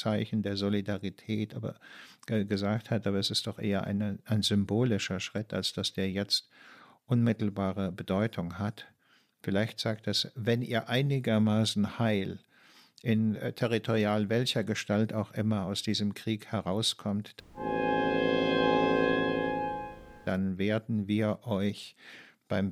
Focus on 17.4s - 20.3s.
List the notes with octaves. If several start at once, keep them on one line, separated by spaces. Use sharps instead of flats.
A1 F2 B3 C5 G#5